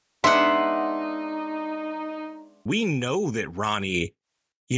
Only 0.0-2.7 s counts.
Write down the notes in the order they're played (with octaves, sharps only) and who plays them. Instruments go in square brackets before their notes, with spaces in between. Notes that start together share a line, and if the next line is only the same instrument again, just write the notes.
[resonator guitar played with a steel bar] G#3 B3 D4 [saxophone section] D#4 [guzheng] E5 F#5 [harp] C6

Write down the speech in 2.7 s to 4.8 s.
We know that Ranni you